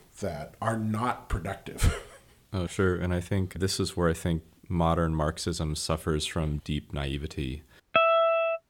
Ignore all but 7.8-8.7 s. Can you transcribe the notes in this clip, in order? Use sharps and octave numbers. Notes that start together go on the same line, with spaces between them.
E5